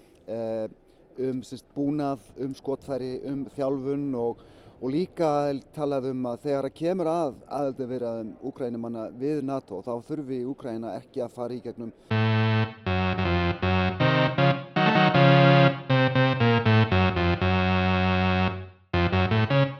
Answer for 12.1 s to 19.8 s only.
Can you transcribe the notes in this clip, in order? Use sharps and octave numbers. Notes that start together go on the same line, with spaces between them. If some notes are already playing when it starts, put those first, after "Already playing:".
A2
F#2
F#2
F2
F#2
C3 D#3
C#3 F3
D#3 F#3
A3
D#3 F#3
C#3 F3
C3
C3
A#2
A2
F#2
F2
F#2
F2
F#2
A2
C#3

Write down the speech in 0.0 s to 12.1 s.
uh, um sérst, búnað, um skotfæri, um þjálfun og og líka talað um að þegar það kemur að aðeldi verið úkrænumanna við NATO þá þurfi Úkræna ekki að fara í gegnum